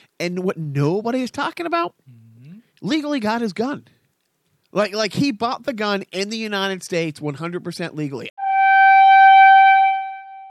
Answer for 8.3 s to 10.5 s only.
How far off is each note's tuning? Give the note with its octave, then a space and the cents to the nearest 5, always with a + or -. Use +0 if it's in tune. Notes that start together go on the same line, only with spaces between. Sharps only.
G5 -20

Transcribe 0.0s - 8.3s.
and what nobody is talking about, legally got his gun. Like like he bought the gun in the United States 100% legally.